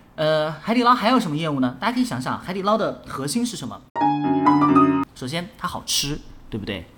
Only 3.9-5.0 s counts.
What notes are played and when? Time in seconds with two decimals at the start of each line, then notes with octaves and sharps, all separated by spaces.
3.96 A#5
4.01 D3 G#5
4.24 F#2
4.45 D3 B5
4.61 D6
4.68 F#2
4.75 D#6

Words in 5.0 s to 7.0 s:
首先它好吃，对不对？